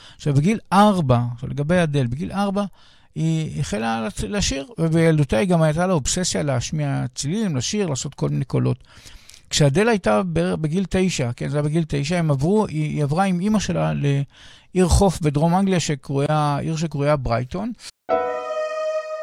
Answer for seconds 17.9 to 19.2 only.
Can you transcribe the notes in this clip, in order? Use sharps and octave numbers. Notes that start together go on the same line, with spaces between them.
B4 D#5 E5 F#5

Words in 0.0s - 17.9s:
עכשיו, בגיל ארבע, עכשיו לגבי אדל, בגיל ארבע, היא החלה לשיר, ובילדותה היא גם הייתה לה אובססיה להשמיע צלילים, לשיר, לעשות כל מיני קולות. כשאדל הייתה בגיל תשע, כן, זה היה בגיל תשע, הם עברו, היא, עברה עם אימא שלה לעיר חוף בדרום אנגליה, שקרויה, עיר שקרויה ברייטון,